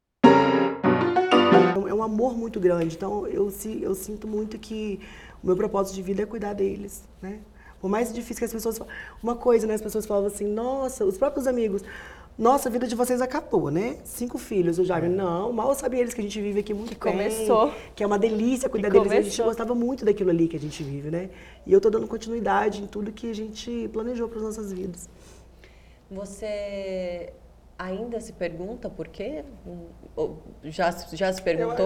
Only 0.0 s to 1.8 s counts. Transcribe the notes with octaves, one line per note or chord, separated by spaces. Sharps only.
F2 C#3 G3 C#4 A#4 A#5
G2 B2 F#3
F4
F#4
G2 B3 F4 D5 D#6 F7
F3 G3 B3 F4 F#4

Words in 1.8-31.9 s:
É um, é um amor muito grande. Então, eu, eu sinto muito que o meu propósito de vida é cuidar deles, né? Por mais difícil que as pessoas. Uma coisa, né? As pessoas falavam assim, nossa, os próprios amigos. Nossa, a vida de vocês acabou, né? Cinco filhos, o Jaime. Não, mal sabia eles que a gente vive aqui muito Que bem. começou. Que é uma delícia cuidar deles. A gente começou. gostava muito daquilo ali que a gente vive, né? E eu tô dando continuidade em tudo que a gente planejou para as nossas vidas. Você ainda se pergunta por quê? Ou Já, já se Eu, perguntou?